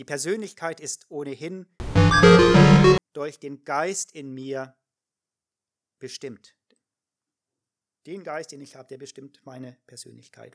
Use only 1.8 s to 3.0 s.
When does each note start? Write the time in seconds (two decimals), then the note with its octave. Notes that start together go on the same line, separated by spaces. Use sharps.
1.96 G2 E3
2.11 D6 G6 G#6
2.23 F3 G#4 A#4
2.39 F4
2.54 D3 F#3 G3
2.84 F#4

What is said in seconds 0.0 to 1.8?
Die Persönlichkeit ist ohnehin